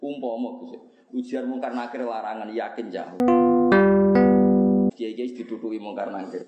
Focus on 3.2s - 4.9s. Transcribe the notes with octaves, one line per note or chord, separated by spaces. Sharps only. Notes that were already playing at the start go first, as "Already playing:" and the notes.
Already playing: B3
F4
G3
B3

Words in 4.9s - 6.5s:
Kiai kiai dituduhi mungkar nakir.